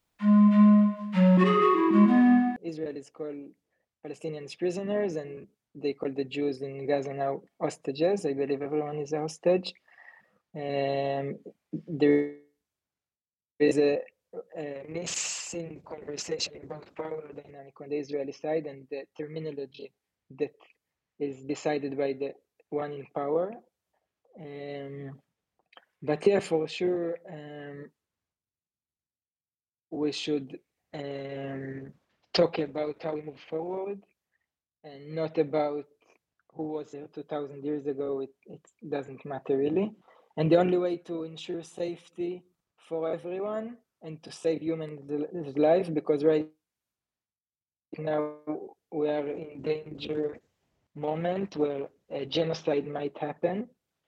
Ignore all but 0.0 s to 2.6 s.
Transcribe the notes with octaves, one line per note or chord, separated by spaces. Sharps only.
G#3
G#3
F#3
F#4
G#4
F#4
E4
G#3
B3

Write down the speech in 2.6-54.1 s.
Israel is called Palestinians prisoners, and they call the Jews in Gaza now hostages. I believe everyone is a hostage. Um, there is a, a missing conversation about power dynamic on the Israeli side and the terminology that is decided by the one in power. Um, but yeah, for sure, um, we should um, talk about how we move forward and not about who was here 2000 years ago. It, it doesn't matter really. And the only way to ensure safety for everyone and to save humans' lives because right now we are in danger moment where a genocide might happen.